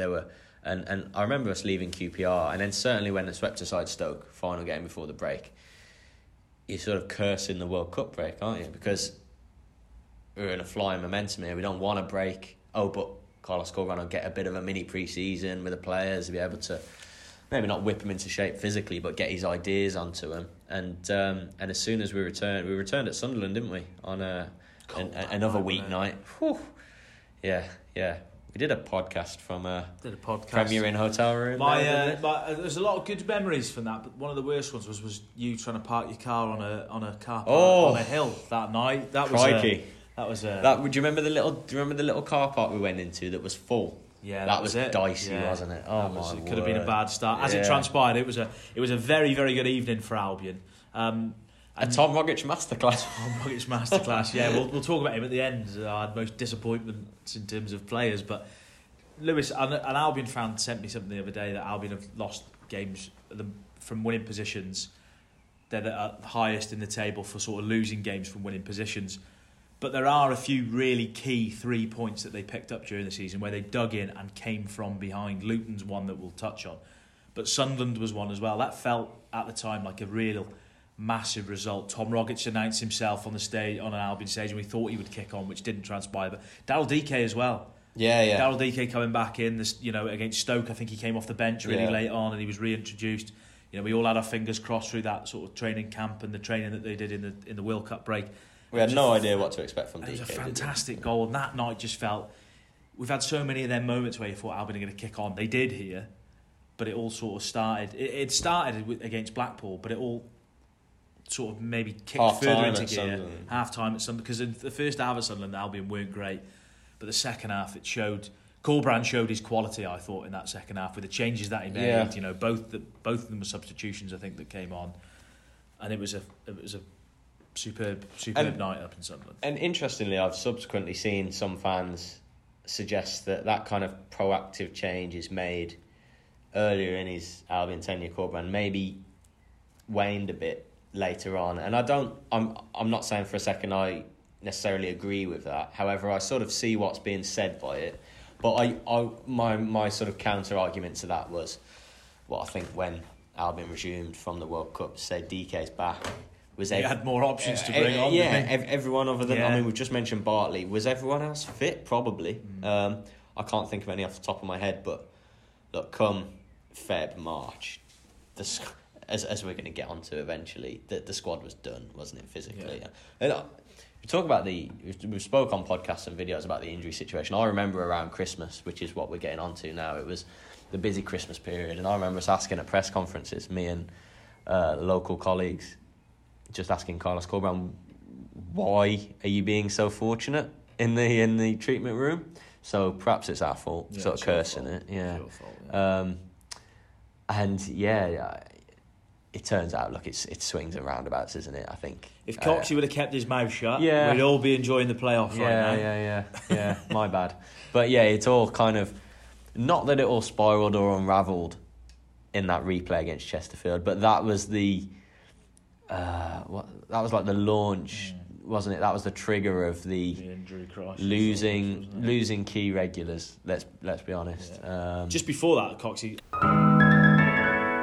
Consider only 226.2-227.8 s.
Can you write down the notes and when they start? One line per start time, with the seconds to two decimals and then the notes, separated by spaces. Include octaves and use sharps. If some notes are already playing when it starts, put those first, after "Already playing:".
226.33 D#6
226.42 D#3 G#3 B3 E6
226.80 G#6
226.91 A6
227.03 G#6
227.18 B3 E4 A4 C#5 A6
227.37 G#6
227.44 F#6